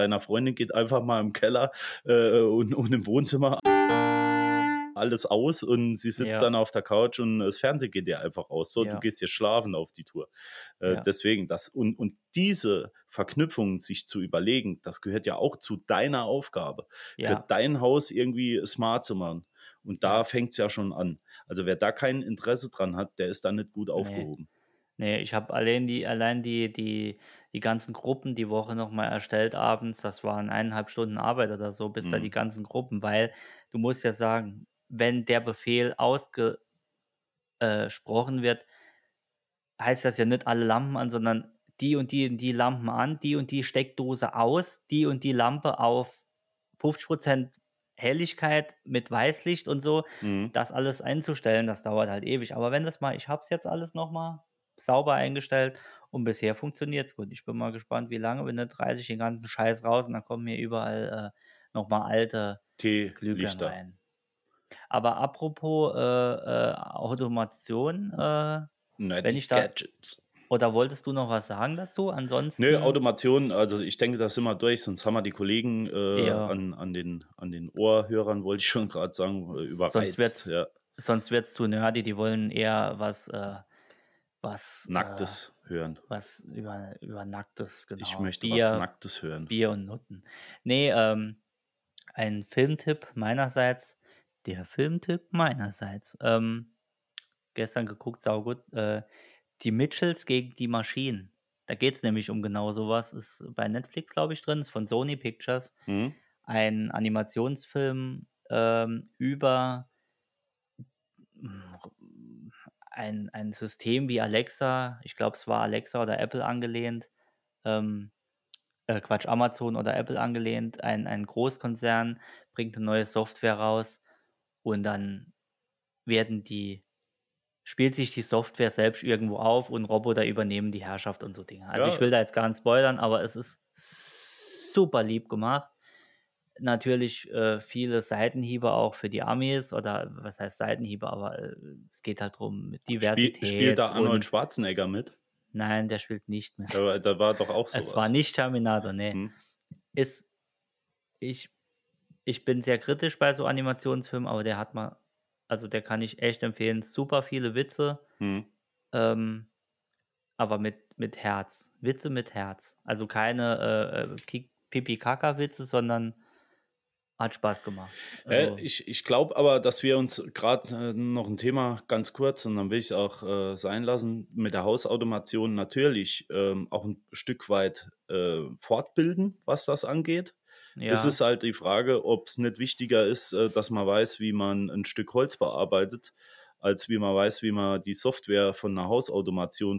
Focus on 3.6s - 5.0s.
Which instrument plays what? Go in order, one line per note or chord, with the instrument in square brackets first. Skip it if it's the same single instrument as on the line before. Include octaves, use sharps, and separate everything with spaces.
[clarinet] D4 [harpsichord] G4
[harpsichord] A#2